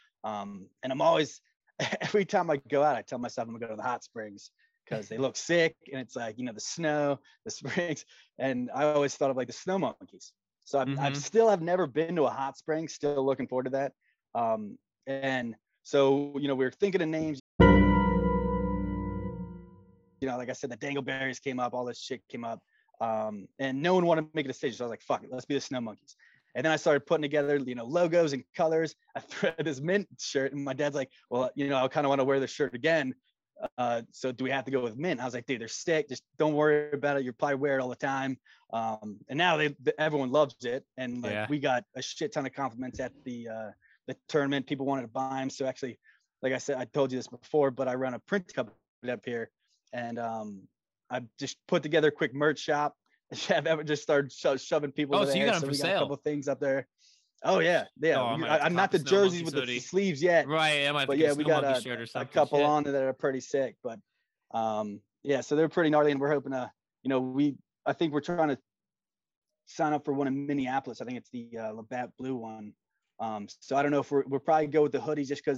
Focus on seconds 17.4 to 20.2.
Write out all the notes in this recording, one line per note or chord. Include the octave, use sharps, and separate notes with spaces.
B1 G2 F3 A#4 B4 B5